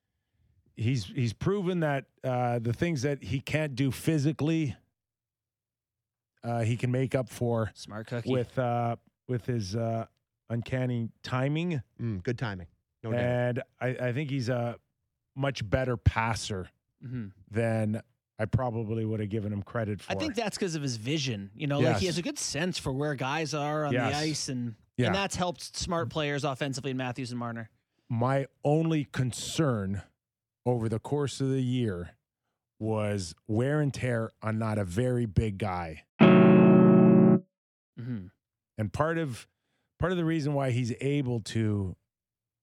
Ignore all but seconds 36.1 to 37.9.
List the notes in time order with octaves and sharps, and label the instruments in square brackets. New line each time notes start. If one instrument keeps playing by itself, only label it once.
[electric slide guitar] A2 C3 D#3 F#3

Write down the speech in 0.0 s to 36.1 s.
he's he's proven that uh, the things that he can't do physically, uh, he can make up for Smart cookie. with uh, with his uh, uncanny timing, Mm, good timing. No doubt. and I, I think he's a much better passer hmm than I probably would have given him credit for. I think that's because of his vision. You know, like he has a good sense for where guys are on Yes. the ice, and Yeah. and that's helped smart players offensively in Matthews and Marner. my only concern over the course of the year was wear and tear on not a very big guy.